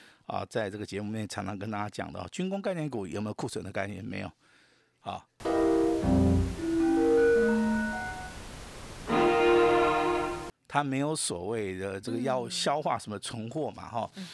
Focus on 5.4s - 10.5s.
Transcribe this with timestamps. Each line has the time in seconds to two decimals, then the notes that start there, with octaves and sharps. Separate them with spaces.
5.45 E4 G4 A#4 B4 D#5 F5
6.03 A#1 F2 G3
6.59 E4
6.80 C#4
6.97 A#4
7.17 F#6
7.35 A3
7.48 A#5
7.72 F#6
7.93 F#5
9.09 D#3 F4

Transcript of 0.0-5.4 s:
啊，在这个节目里面常常跟大家讲的，军工概念股有没有库存的概念？没有，啊，